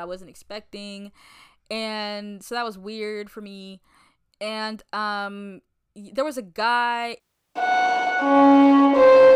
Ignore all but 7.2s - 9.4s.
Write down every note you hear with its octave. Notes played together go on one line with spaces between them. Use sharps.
F#5
C#4
C5